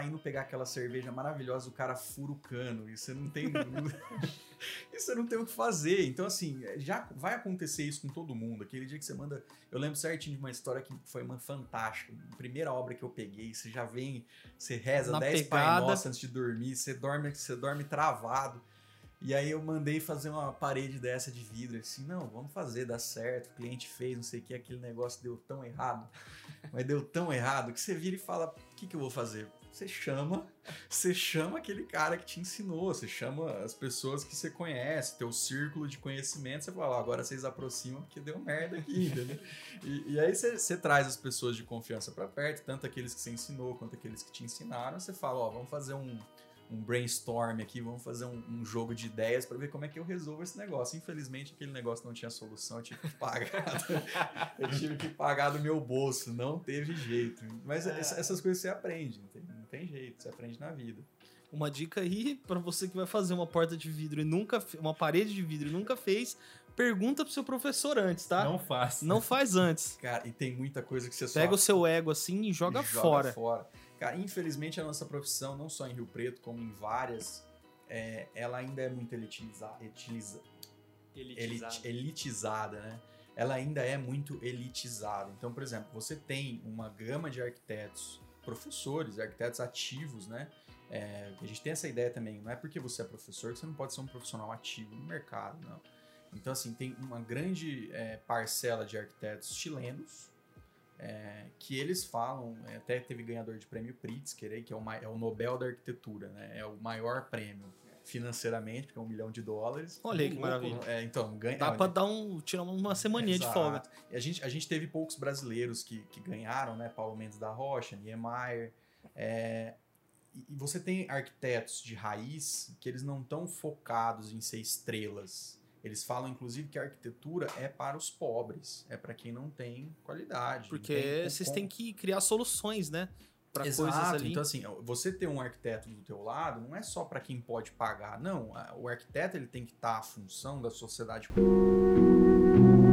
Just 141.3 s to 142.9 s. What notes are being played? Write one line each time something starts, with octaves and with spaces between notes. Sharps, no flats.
G3 C4 F4 F#4 A#4
F#3 B3 E4
B2 G3 C4 F4